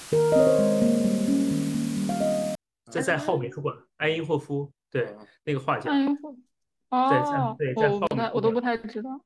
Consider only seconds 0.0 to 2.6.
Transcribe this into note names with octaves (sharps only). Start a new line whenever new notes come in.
D#3 A#4
D#5
C4 C#5
C5
G#3
A#3
G3
C#4
D#3
A#3
G3
F5
C4 D#5